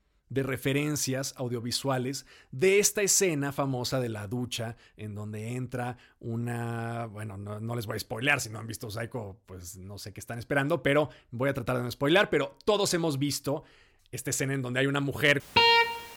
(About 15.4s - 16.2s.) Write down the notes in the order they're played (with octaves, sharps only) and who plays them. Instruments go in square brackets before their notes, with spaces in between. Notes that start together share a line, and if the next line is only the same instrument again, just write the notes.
[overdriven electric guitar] A#4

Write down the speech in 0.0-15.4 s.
de referencias audiovisuales de esta escena famosa de la ducha en donde entra una, bueno, no, les voy a spoilear, si no han visto Psycho, pues no sé qué están esperando, pero voy a tratar de no spoilear, pero todos hemos visto esta escena en donde hay una mujer